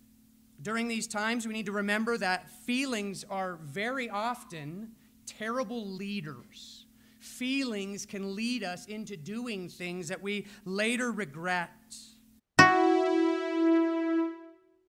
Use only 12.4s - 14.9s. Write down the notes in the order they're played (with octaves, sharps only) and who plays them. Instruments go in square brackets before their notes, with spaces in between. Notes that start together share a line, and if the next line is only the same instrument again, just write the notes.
[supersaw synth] E4 [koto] F#4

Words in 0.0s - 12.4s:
During these times, we need to remember that feelings are very often terrible leaders. Feelings can lead us into doing things that we later regret.